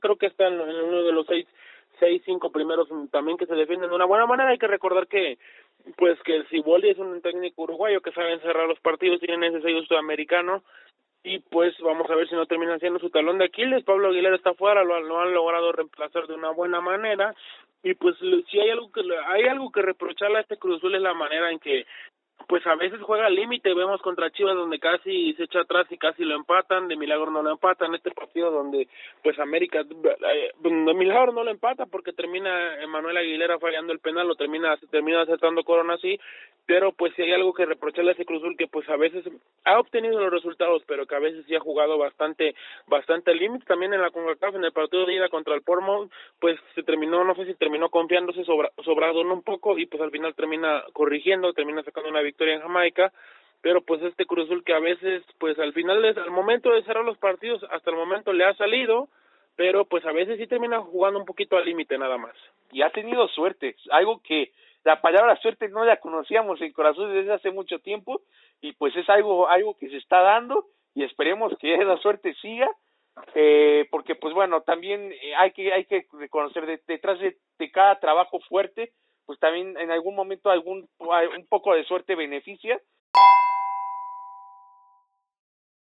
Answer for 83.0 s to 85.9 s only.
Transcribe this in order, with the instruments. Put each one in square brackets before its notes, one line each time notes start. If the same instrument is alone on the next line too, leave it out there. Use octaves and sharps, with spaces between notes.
[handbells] G5 B5